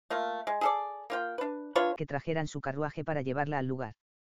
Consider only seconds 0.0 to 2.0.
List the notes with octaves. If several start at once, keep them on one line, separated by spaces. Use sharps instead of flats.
A3 A#3 F4
G#3
G#4 A4 D5
A#3 F4 G5
D4 B4
D3 F4 B4 C#5